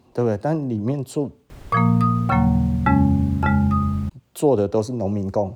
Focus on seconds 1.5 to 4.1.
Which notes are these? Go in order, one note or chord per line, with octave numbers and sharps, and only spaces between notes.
A#2 F3 A#3 D#6
D#6
D#2 C#3 F#3 A#3 C#6
F2 C#3 G#3 C#4
F2 C#3 G#3 F6
D#6